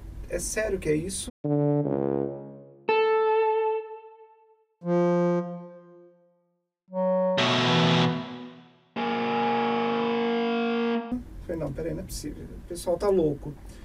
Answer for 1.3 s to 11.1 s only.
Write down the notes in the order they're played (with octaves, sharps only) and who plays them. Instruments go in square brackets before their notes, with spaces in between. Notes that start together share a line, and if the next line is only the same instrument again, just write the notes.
[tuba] D3
C#2
[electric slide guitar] A4
[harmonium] F3
[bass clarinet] F#3
[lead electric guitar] B2 A3
[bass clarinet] E3
[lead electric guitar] A#3 G#4